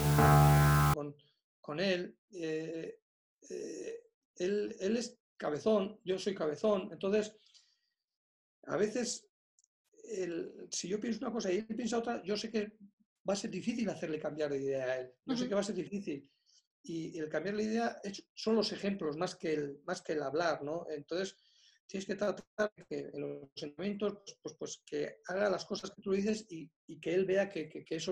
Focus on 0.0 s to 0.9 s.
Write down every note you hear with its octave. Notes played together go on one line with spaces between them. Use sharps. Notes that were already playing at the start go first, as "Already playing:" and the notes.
Already playing: D2 D3
D2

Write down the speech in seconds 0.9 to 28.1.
con, con él. eh, eh, él. Él es cabezón, yo soy cabezón, entonces a veces el- si yo pienso una cosa y él piensa otra, yo sé que va a ser difícil hacerle cambiar de idea a él, yo sé Ujú. que va a ser difícil. Y el cambiar la idea es- son los ejemplos más que el, más que el hablar, ¿no? Entonces, tienes que tratar que en los entrenamientos, pues, pues, pues, que haga las cosas que tú dices y, y que él vea que, que- que eso